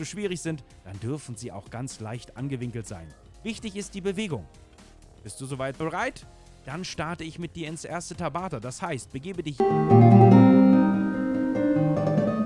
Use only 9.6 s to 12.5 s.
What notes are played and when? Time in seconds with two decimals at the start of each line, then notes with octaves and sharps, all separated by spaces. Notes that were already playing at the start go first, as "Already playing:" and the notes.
Already playing: A3 G4
9.70 D#3
9.90 A#2 G4
10.01 F4
10.10 G3 G4
10.21 G4
10.31 C4 A#4
10.52 G3
10.73 D#4
10.94 D#4
11.14 C4
11.34 D#4
11.55 D4 C5
11.76 D#3
11.97 D#3 D5
12.07 D5
12.17 A3 D5
12.27 D#5